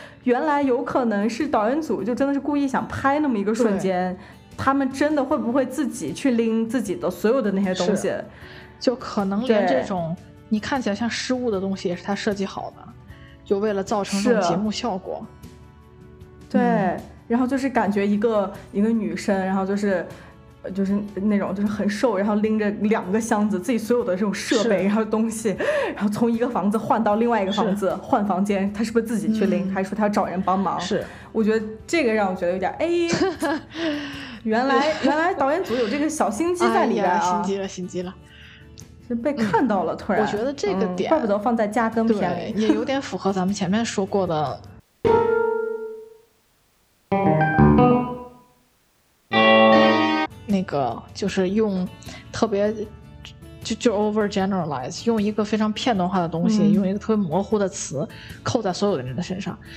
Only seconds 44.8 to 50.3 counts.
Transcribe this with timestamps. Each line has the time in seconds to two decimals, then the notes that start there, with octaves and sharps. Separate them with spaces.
45.05 A4 A#4
47.12 G3
47.26 D#3
47.41 G5
47.59 D2
47.78 B3
49.33 A2 G4 C#5
49.72 D#4 D#5